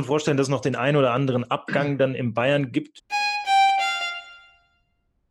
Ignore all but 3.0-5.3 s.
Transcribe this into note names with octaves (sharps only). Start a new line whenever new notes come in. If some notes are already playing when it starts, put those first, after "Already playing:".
G#5
G5
F5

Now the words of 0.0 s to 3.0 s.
vorstellen, dass es noch den einen oder anderen Abgang dann im Bayern gibt